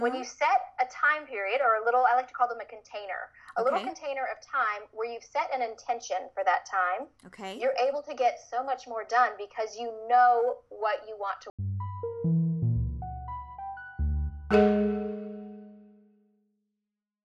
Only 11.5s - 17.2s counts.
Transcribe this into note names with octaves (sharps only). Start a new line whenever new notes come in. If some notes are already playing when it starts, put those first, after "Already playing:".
G2
B5
A#4
E3
A#2
C#2
F#5
B5
G5
F#6
D2
G#3 G#4 A4 D#5 F#5